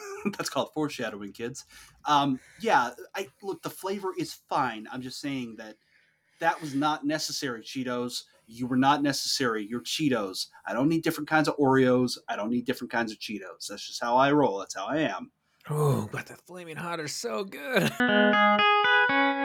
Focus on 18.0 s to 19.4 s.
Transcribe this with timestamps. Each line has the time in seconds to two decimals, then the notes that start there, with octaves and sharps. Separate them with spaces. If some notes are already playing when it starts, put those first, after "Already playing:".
Already playing: B3
18.08 G#3
18.33 G#4
18.59 G#4
18.84 B4
19.09 C#4